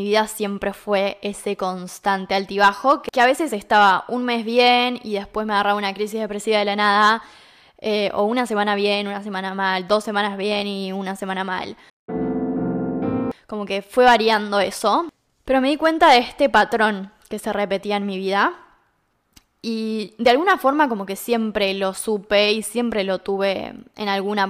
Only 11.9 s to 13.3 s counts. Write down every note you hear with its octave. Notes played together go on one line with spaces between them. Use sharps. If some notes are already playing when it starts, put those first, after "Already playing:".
C2 C3 F3 A3 B3
C2 C3 F3
A#1 G#2 D#3 A#3 C4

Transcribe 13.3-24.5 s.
como que fue variando eso, pero me di cuenta de este patrón que se repetía en mi vida Y de alguna forma como que siempre lo supe y siempre lo tuve en alguna